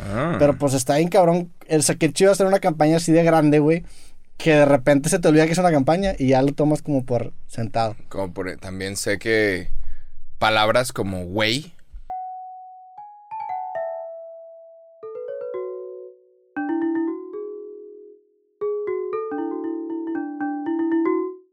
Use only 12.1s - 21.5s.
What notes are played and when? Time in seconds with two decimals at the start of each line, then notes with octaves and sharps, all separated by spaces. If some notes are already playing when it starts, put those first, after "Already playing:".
Already playing: F#5
12.98 G#5
13.31 A5
13.40 G#5
13.49 F#5
13.75 E5
15.03 A4
15.15 B4
15.28 C#5
15.41 B4
15.54 F#4
16.57 D4
16.69 E4
16.82 E4
16.95 E4
17.08 F#4
17.33 G#4
18.61 G#4
18.87 F#4
19.13 A4
19.32 D4
19.38 E4
19.51 F#4
19.64 E4
19.90 E4
20.07 E4
20.15 D4
20.41 D4
20.66 E4
20.79 E4
20.92 E4
21.06 F#4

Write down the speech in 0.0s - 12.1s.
Ah. Pero pues está bien cabrón, el que chido hacer una campaña así de grande, güey, que de repente se te olvida que es una campaña y ya lo tomas como por sentado. Como por, también sé que palabras como güey